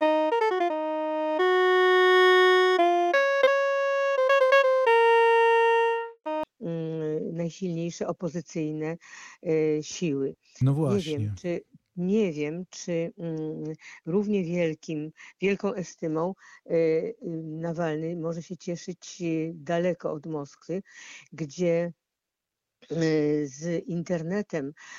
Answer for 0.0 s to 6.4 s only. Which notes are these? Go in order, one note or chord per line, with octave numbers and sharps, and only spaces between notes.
D#4
A#4
A4
F#4
F4
D#4
F#4
F4
C#5
C5
C#5
C5
C#5
C5
C#5
C5
A#4
D#4